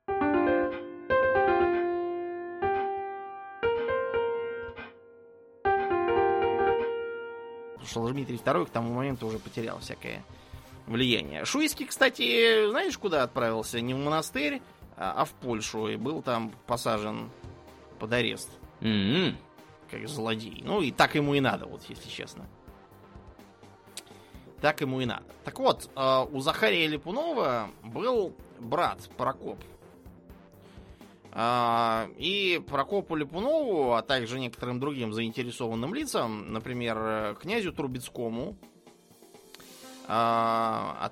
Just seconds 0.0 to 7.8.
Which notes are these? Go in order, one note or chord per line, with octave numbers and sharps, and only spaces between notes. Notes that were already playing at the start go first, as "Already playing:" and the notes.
G4
D4
F4
C5
C5
C5
G4
F4
F4
G4
A#4
C5
A#4
G4
F4
A#4
G4
A#4
G4
A#4